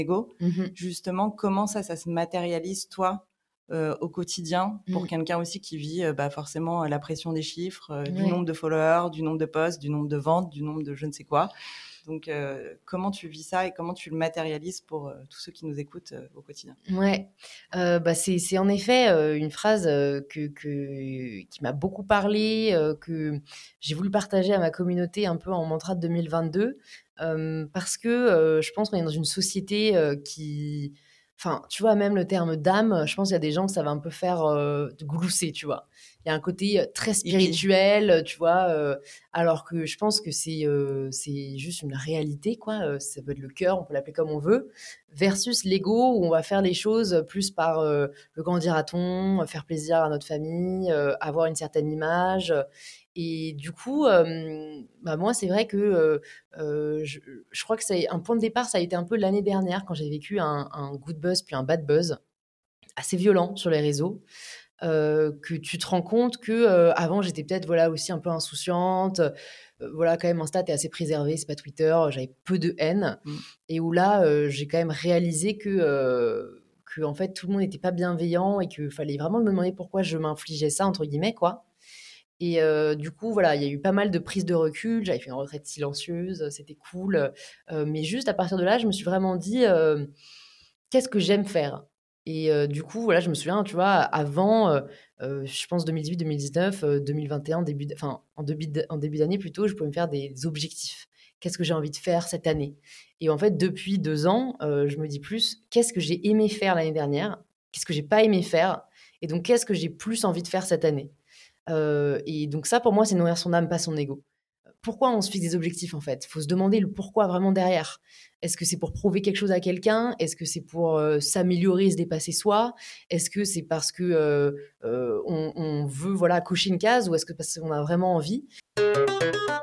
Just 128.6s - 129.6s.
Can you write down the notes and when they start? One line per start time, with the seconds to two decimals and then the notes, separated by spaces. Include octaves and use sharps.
128.77 G#3
128.94 C#3
129.08 G4
129.21 E3
129.33 G#4
129.48 D4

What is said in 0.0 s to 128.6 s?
ego. Mmh Justement, comment ça, ça se matérialise, toi, euh, au quotidien pour mmh. quelqu'un aussi qui vit euh, bah, forcément la pression des chiffres, euh, du nombre de followers, du nombre de posts, du nombre de ventes, du nombre de je ne sais quoi. Donc, comment tu vis ça et comment tu le matérialises pour tous ceux qui nous écoutent au quotidien? Ouais, bah c'est en effet une phrase que, que qui m'a beaucoup parlé, que j'ai voulu partager à ma communauté un peu en mantra de 2022, parce que je pense qu'on est dans une société qui Enfin, tu vois, même le terme d'âme, je pense qu'il y a des gens que ça va un peu faire euh, glousser, tu vois. Il y a un côté euh, très spirituel, tu vois, euh, alors que je pense que c'est euh, c'est juste une réalité, quoi. ça peut être le cœur, on peut l'appeler comme on veut, versus l'ego où on va faire les choses plus par le grand dira-t-on, faire plaisir à notre famille, avoir une certaine image. Et du coup, euh, bah moi, c'est vrai que euh, euh, je, je, crois que c'est un point de départ, ça a été un peu l'année dernière quand j'ai vécu un, un, good buzz puis un bad buzz assez violent sur les réseaux. Euh, que tu te rends compte que euh, avant j'étais peut-être voilà aussi un peu insouciante voilà quand même Insta est assez préservé c'est pas Twitter j'avais peu de haine mmh. et où là j'ai quand même réalisé que que en fait tout le monde n'était pas bienveillant et qu'il fallait vraiment me demander pourquoi je m'infligeais ça entre guillemets quoi et euh, du coup, voilà, il y a eu pas mal de prises de recul. J'avais fait une retraite silencieuse, c'était cool. Euh, mais juste à partir de là, je me suis vraiment dit, euh, qu'est-ce que j'aime faire? Et euh, du coup, voilà, je me souviens, tu vois, avant, euh, euh, je pense 2018, 2019, 2021, début, enfin en début en début d'année plutôt, je pouvais me faire des objectifs. Qu'est-ce que j'ai envie de faire cette année? Et en fait, depuis deux ans, je me dis plus, qu'est-ce que j'ai aimé faire l'année dernière? Qu'est-ce que j'ai pas aimé faire? Et donc, qu'est-ce que j'ai plus envie de faire cette année? Et donc ça, pour moi, c'est nourrir son âme, pas son ego. Pourquoi on se fixe des objectifs en fait? Faut se demander le pourquoi vraiment derrière. Est-ce que c'est pour prouver quelque chose à quelqu'un? Est-ce que c'est pour euh, s'améliorer, se dépasser soi? Est-ce que c'est parce que euh, euh, on, veut voilà cocher une case ou est-ce que parce qu'on a vraiment envie?